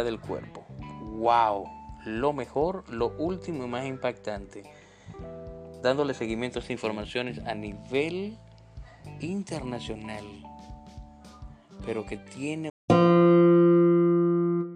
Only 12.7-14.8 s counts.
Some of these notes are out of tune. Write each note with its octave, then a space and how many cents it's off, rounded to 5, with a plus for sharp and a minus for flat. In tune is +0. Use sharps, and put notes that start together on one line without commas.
F3 -25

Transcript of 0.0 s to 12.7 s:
del cuerpo. ¡Wow! Lo mejor, lo último y más impactante, dándole seguimiento a estas informaciones a nivel internacional pero que tiene